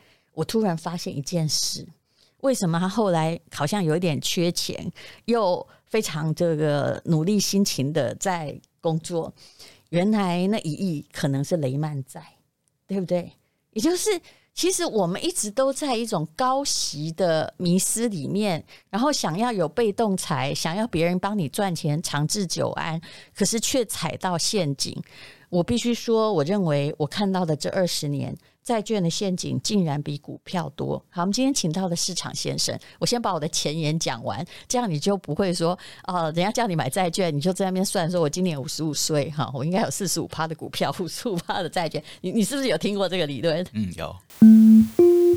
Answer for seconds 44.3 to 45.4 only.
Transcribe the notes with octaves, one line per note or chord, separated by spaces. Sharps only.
A3
F4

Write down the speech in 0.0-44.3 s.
我突然发现一件事：为什么他后来好像有一点缺钱，又非常这个努力辛勤的在工作？原来那一亿可能是雷曼债，对不对？也就是。”其实我们一直都在一种高息的迷思里面，然后想要有被动财，想要别人帮你赚钱，长治久安，可是却踩到陷阱。我必须说，我认为我看到的这二十年债券的陷阱竟然比股票多。好，我们今天请到的市场先生，我先把我的前言讲完，这样你就不会说哦，人家叫你买债券，你就在那边算，说我今年五十五岁，哈，我应该有四十五趴的股票，五十五趴的债券。你你是不是有听过这个理论？嗯，有。